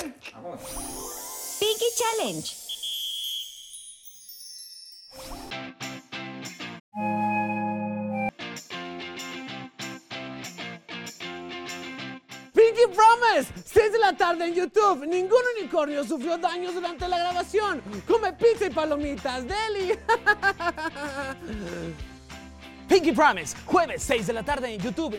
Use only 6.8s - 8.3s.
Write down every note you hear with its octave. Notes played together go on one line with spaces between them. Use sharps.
A2 F3 G#3 G#5
G5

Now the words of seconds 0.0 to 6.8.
Pinky Challenge.